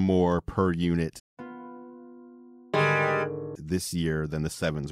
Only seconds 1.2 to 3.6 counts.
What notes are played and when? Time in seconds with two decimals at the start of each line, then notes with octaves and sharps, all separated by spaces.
1.39 B3 F4
2.74 G#1 D3 G3 G#3